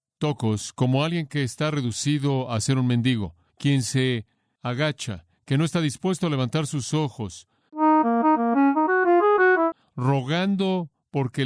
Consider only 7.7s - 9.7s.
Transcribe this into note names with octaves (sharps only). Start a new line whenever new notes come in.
D#4
A#3
D#4
A#3
C#4
D#4
F#4
F4
G#4
F#4
E4